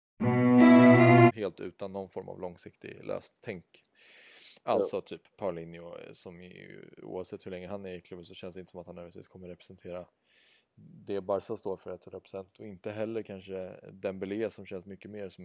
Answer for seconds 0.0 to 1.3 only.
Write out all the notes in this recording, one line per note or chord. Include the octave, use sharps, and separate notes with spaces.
B2
E4
F4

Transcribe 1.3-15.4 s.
helt utan någon form av långsiktig lösning. Tänk alltså typ Paulinho eh, som ju, oavsett hur länge han är i klubben så känns det inte som att han nödvändigtvis kommer representera det Barca står för 100% och inte heller kanske Dembélé som känns mycket mer som